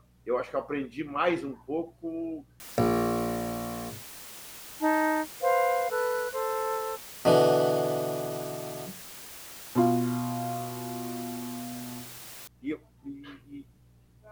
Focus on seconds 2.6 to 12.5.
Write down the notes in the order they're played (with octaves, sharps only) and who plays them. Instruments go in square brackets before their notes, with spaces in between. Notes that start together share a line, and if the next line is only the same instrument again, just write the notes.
[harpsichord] A#1
[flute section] D#4 A5
B4 C5 F5
A4 B4 F#6
A4 C5
[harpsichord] B2 D3 E3
[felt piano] B2 F4